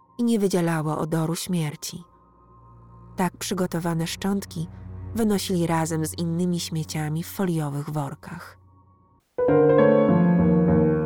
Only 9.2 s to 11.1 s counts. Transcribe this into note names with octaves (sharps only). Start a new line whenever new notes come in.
B4
D3 A#4 C5
C5
A3 B4 C#5
F3
D#2
D#2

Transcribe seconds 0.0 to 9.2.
i nie wydzielało odoru śmierci. Tak przygotowane szczątki wynosili razem z innymi śmieciami w foliowych workach.